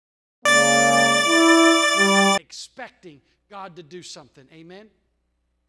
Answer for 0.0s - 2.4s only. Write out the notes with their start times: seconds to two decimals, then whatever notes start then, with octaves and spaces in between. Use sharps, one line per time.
0.45 C#3 G#3 A#3 D5 A6
1.27 E4
1.96 G3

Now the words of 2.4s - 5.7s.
expecting God to do something. Amen.